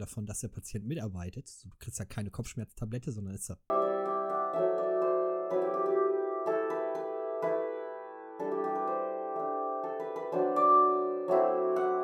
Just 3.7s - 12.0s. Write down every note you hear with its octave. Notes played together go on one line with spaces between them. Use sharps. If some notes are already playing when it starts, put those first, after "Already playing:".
Already playing: G3 C4 E4 E5
D5
G5
F#5
F#3 A3 E4 E5
D5
C5
F#3 C4 E4 B4
G4
G4
G4
A3 E4 A4
B4
B4
A3 E4 B4
G3 D4 A4
G4
G4
B4
C5
A3 D4
A4
B4
B4
F#3 B3 D4 C5
D5
F#3 A3 C4 E4
F#5